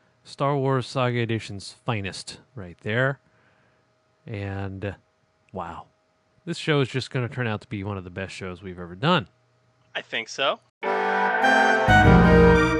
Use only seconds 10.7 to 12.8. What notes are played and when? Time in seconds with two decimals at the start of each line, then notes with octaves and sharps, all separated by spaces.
10.84 G3 B3 A4
11.42 C3 A3 G5
11.88 G#1 D#2 D#4 F#5
12.04 F1 B1 F3 G3 G#3 A#4
12.23 D#4 A#4
12.55 D6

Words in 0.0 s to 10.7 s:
Star Wars Saga Edition's finest, right there. And wow, this show is just going to turn out to be one of the best shows we've ever done. I think so.